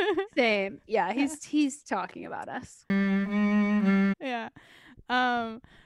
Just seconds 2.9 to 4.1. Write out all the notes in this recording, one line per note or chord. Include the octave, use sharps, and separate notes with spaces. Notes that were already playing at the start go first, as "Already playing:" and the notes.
Already playing: G3
G#3
G3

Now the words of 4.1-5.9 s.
yeah. Um